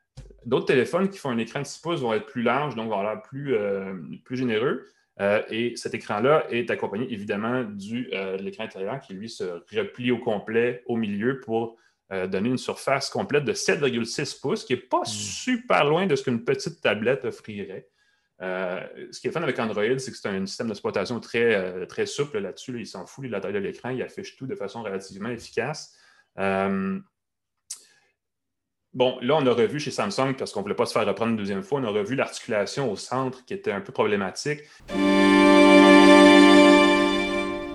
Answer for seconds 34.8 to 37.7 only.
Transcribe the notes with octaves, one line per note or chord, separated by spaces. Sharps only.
G3 D4 F4 D5 D6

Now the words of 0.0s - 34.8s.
D'autres téléphones qui font un écran de 6 pouces vont être plus larges, donc vont avoir l'air plus, euh, plus généreux. Euh, et cet écran-là est accompagné évidemment du, euh, de l'écran intérieur qui, lui, se replie au complet au milieu pour donner une surface complète de 7,6 pouces, qui n'est pas hmm. super loin de ce qu'une petite tablette offrirait. ce qui est fun avec Android, c'est que c'est un système d'exploitation très, très souple là-dessus. il s'en fout de la taille de l'écran, il affiche tout de façon relativement efficace. Bon, là, on a revu chez Samsung, parce qu'on ne voulait pas se faire reprendre une deuxième fois, on a revu l'articulation au centre qui était un peu problématique.